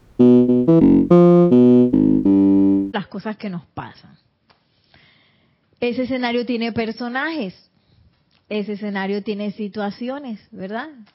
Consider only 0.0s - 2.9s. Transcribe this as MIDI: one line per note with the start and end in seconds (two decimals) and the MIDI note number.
0.20 0.43 47
0.48 0.62 47
0.67 0.80 52
0.81 1.01 30
1.11 1.47 53
1.52 1.85 47
1.93 2.18 32
2.25 2.87 43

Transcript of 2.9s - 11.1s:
Las cosas que nos pasan. Ese escenario tiene personajes, ese escenario tiene situaciones, ¿verdad?